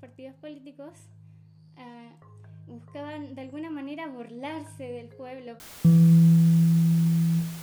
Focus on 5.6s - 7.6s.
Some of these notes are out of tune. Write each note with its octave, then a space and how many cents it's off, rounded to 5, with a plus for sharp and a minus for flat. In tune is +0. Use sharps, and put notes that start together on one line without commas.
E3 +10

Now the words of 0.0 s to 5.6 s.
partidos políticos, eh, buscaban de alguna manera burlarse del pueblo,